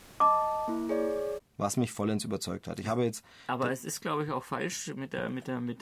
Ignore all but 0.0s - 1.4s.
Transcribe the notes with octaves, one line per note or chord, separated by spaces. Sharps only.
D#5 A5 D6
A#3 E4
G#4 C#5 D5